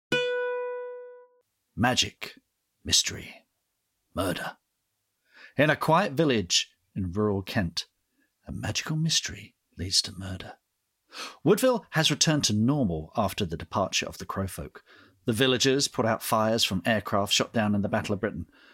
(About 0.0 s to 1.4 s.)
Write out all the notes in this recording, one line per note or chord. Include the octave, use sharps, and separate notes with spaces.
B4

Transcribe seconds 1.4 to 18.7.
Magic, mystery, murder. In a quiet village in rural Kent, a magical mystery leads to murder. Woodville has returned to normal after the departure of the Crowfolk. The villagers put out fires from aircraft shot down in the Battle of Britain,